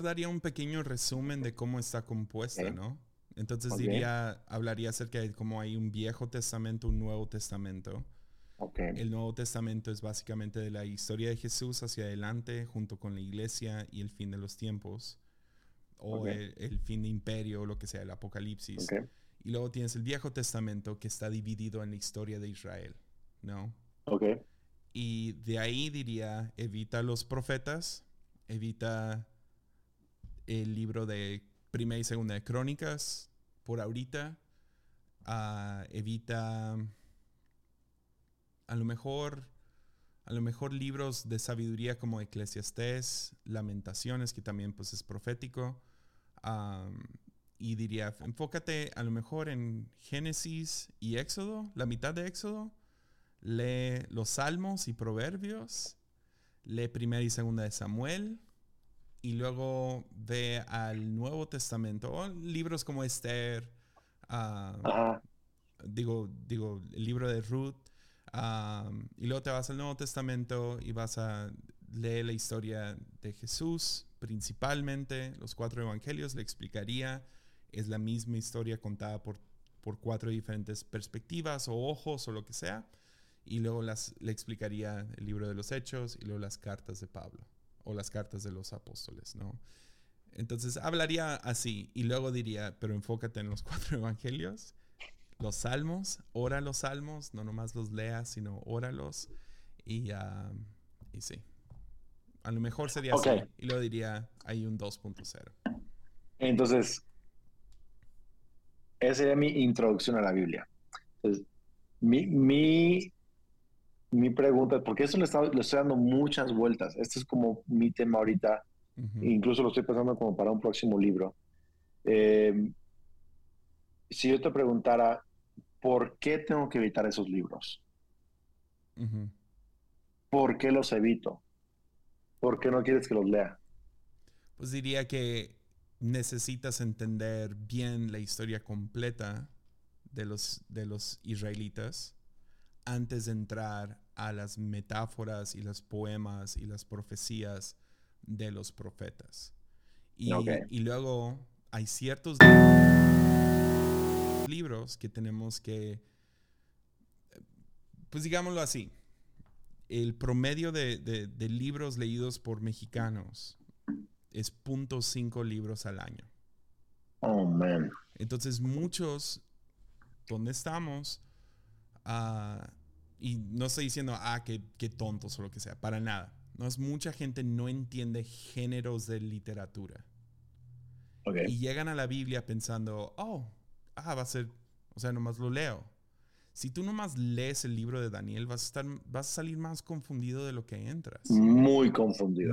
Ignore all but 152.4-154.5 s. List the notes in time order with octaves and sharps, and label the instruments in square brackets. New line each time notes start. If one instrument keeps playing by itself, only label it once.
[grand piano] E2 B2 F#3 A6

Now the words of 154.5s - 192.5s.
libros que tenemos que, pues digámoslo así, el promedio de, libros leídos por mexicanos es .5 libros al año. Oh, man. Entonces muchos, donde estamos, ah, y no estoy diciendo, ah, qué, qué tontos o lo que sea, para nada. No es mucha gente no entiende géneros de literatura. Y llegan a la Biblia pensando, oh, ah, va a ser, o sea, nomás lo leo. Si tú nomás lees el libro de Daniel, vas a, estar, vas a salir más confundido de lo que entras. Muy confundido.